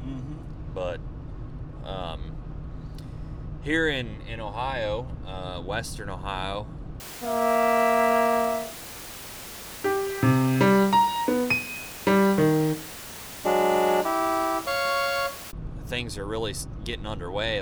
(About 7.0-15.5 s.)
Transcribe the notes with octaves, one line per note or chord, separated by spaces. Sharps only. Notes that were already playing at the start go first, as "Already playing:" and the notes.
A#3 E5
G4
C3
G3
A#5
B3
D#7
G3
D#3
F#3 G#3 D4
E4 G4
C#5 F5 C#6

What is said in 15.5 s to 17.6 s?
things are really getting underway.